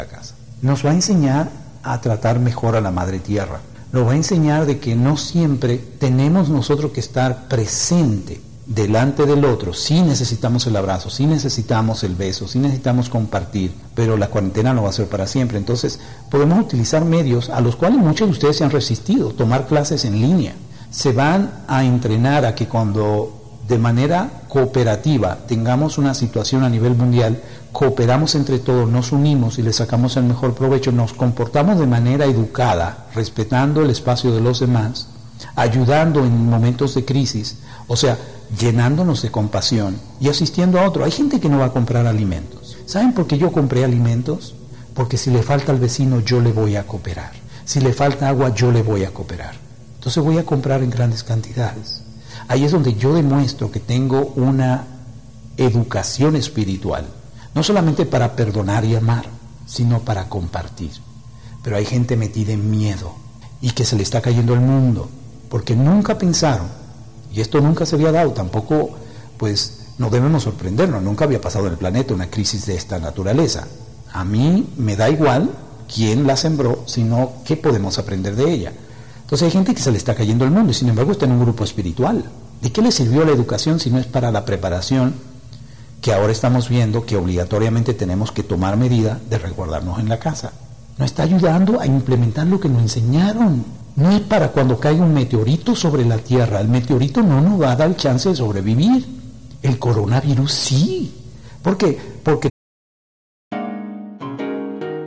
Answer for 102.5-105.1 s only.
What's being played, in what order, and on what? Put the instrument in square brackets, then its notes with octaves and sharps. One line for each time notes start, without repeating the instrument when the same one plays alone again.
[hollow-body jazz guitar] G#3 A#3 D4 D#4 F5 F#5
B1 C#3 F#3 C6
G#3 C#4 D#4 F#4 G#4 A#4
D#3 D#4 F#4 A#4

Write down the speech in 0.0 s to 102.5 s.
la casa. Nos va a enseñar a tratar mejor a la madre tierra. Nos va a enseñar de que no siempre tenemos nosotros que estar presente delante del otro. Sí necesitamos el abrazo, sí necesitamos el beso, sí necesitamos compartir, pero la cuarentena no va a ser para siempre. Entonces podemos utilizar medios a los cuales muchos de ustedes se han resistido, tomar clases en línea. Se van a entrenar a que cuando de manera cooperativa tengamos una situación a nivel mundial, cooperamos entre todos, nos unimos y le sacamos el mejor provecho, nos comportamos de manera educada, respetando el espacio de los demás, ayudando en momentos de crisis, o sea, llenándonos de compasión y asistiendo a otro. Hay gente que no va a comprar alimentos. ¿Saben por qué yo compré alimentos? Porque si le falta al vecino yo le voy a cooperar. Si le falta agua yo le voy a cooperar. Entonces voy a comprar en grandes cantidades. Ahí es donde yo demuestro que tengo una educación espiritual, no solamente para perdonar y amar, sino para compartir. Pero hay gente metida en miedo y que se le está cayendo el mundo, porque nunca pensaron, y esto nunca se había dado, tampoco, pues no debemos sorprendernos, nunca había pasado en el planeta una crisis de esta naturaleza. A mí me da igual quién la sembró, sino qué podemos aprender de ella. Entonces hay gente que se le está cayendo el mundo y sin embargo está en un grupo espiritual. ¿De qué le sirvió la educación si no es para la preparación que ahora estamos viendo que obligatoriamente tenemos que tomar medida de resguardarnos en la casa? No está ayudando a implementar lo que nos enseñaron. No es para cuando caiga un meteorito sobre la Tierra. El meteorito no nos va a dar chance de sobrevivir. El coronavirus sí. ¿Por qué? Porque